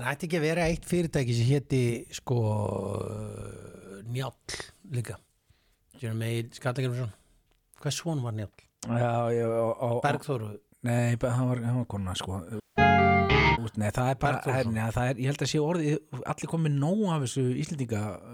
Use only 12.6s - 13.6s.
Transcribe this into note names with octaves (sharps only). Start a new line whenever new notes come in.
F#2 C#3 A3 G#4 F5
G4
C#2 A2 C3 D#3 G#4
A#5